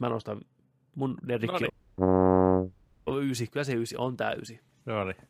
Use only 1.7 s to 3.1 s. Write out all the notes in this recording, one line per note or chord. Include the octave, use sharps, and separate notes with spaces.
F#2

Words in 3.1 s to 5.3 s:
on ysi, kyllä se ysi, on tämä ysi. Joo, niin.